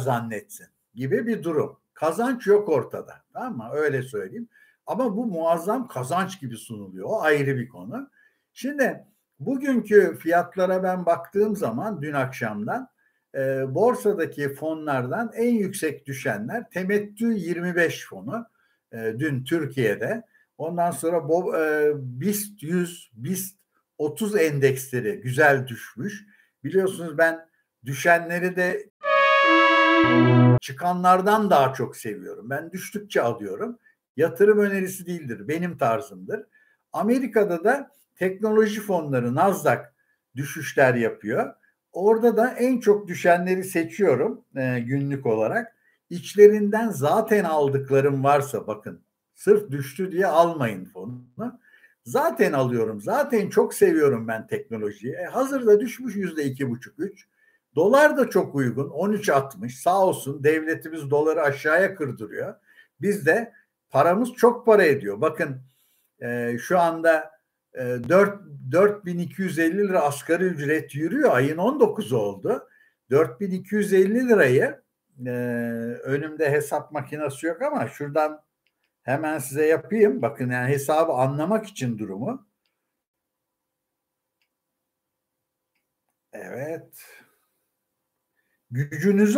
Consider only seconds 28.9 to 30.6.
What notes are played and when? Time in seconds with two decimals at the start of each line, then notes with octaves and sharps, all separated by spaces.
29.06 C#5 D#5
29.46 E4
30.04 B2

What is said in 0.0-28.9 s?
zannetsin gibi bir durum. Kazanç yok ortada. Tamam mı? Öyle söyleyeyim. Ama bu muazzam kazanç gibi sunuluyor. O ayrı bir konu. Şimdi bugünkü fiyatlara ben baktığım zaman dün akşamdan e, borsadaki fonlardan en yüksek düşenler temettü 25 fonu e, dün Türkiye'de. Ondan sonra Bo, e, BIST 100, BIST 30 endeksleri güzel düşmüş. Biliyorsunuz ben düşenleri de